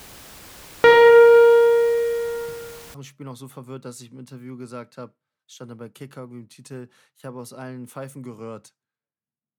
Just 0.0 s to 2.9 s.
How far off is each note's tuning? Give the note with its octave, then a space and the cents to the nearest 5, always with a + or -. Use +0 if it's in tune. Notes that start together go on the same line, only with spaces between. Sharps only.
A#4 +5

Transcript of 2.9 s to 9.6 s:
dem Spiel noch so verwirrt, dass ich im Interview gesagt habe, stand da bei Kicker irgendwie im Titel, ich habe aus allen Pfeifen gerührt.